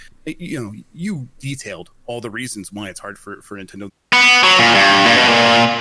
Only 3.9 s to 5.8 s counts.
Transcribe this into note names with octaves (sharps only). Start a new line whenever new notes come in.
B3
F#3
A#2
G2
A#2
B2
A#2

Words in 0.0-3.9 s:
it, you know, you detailed all the reasons why it's hard for for Nintendo.